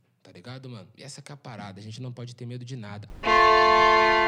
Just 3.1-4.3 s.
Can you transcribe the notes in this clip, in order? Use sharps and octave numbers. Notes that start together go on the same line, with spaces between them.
A3 F4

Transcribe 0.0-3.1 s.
Tá ligado, mano? E essa é a parada. A gente não pode ter medo de nada.